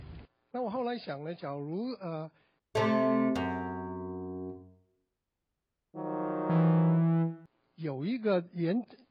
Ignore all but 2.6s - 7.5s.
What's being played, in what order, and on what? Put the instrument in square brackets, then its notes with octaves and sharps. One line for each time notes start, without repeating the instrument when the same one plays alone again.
[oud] C3 A3
F#2
[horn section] D#3 F3 F#3
[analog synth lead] E3